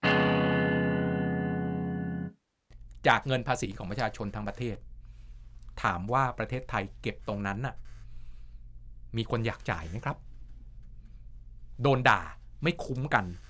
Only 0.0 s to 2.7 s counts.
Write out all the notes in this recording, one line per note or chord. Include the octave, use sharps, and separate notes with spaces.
F2 C#3 G#3 B3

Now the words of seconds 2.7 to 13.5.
จากเงินภาษีของประชาชนทั้งประเทศถามว่าประเทศไทยเก็บตรงนั้นน่ะมีคนอยากจ่ายไหมครับโดนด่าไม่คุ้มกัน